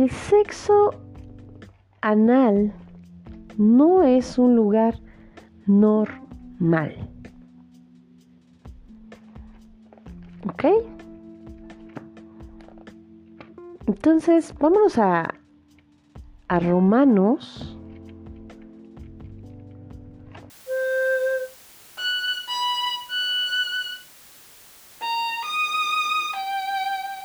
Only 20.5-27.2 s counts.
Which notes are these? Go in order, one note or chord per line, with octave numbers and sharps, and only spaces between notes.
C5
F#6
B5
F#6
A#5
D#6
G5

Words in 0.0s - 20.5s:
el sexo anal no es un lugar normal. ¿Ok? Entonces, vámonos a, a Romanos.